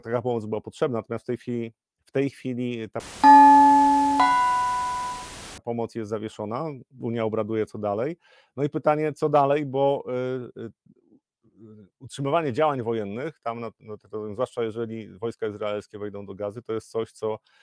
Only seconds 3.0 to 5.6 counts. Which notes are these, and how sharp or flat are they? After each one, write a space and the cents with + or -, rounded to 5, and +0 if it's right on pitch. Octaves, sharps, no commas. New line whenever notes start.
C#4 +5 A5 -35
F#5 +0 B5 +5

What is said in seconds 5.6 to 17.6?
pomoc jest zawieszona, Unia obraduje co dalej. No i pytanie, co dalej, bo y, utrzymywanie działań wojennych, tam, no, to, zwłaszcza jeżeli wojska izraelskie wejdą do gazy, to jest coś, co